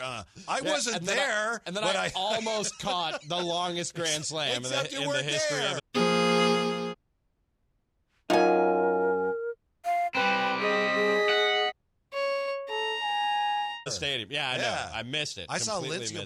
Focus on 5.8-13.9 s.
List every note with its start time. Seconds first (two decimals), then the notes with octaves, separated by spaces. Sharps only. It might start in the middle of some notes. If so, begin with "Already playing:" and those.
5.94 F3 A#3 G#4
8.30 F#2 D#4 F4 A#4 G#5
9.85 F5
10.15 G3 C4 B4 G5
10.60 G#4 D#5 B6
10.95 G#4
11.29 F#5
12.13 C#5
12.69 A4 A#5
13.02 G#5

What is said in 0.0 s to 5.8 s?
Uh, I Yeah, wasn't and there, I, and then but I, almost caught the longest grand slam in the, in the weren't history of there.